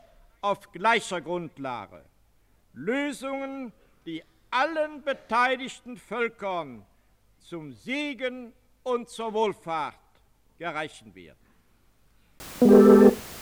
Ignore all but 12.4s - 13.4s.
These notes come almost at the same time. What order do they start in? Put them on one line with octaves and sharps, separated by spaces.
B3 G#3 G4 A4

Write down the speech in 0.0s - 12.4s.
auf gleicher Grundlage Lösungen, die allen beteiligten Völkern zum Segen und zur Wohlfahrt gereichen werden.